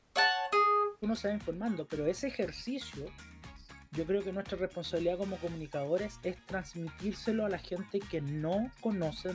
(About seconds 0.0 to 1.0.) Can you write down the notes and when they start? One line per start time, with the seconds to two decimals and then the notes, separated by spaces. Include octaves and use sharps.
0.16 C#5 F#5 A5
0.52 G#4